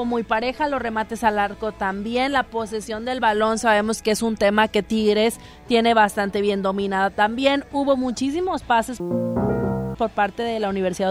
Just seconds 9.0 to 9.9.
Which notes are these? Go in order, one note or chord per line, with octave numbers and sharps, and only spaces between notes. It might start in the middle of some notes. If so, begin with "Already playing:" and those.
Already playing: F3
A#2 C5
C2
G#4
A#4
C2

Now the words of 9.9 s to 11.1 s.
por parte de la Universidad